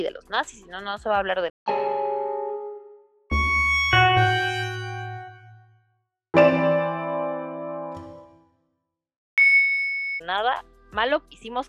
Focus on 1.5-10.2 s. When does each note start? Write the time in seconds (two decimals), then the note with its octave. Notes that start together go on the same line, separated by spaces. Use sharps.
1.68 G4 G#4 C#5 G#5 A5
3.32 D2 C#6
3.93 A#2 F#4
4.17 A2 G5
6.34 E3 C4 D5 E7
9.38 C#7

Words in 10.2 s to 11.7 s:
nada malo que hicimos